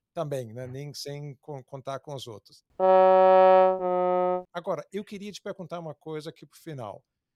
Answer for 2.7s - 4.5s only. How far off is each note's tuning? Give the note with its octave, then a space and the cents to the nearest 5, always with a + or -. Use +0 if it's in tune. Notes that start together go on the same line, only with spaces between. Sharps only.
F#3 +20
F#3 -40